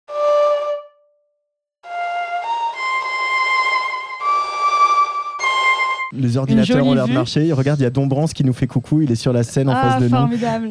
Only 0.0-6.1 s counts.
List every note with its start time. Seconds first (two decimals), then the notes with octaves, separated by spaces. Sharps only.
0.12 D5
1.88 F5
2.46 A#5
2.76 C6
3.05 C6
4.23 D6
5.41 C6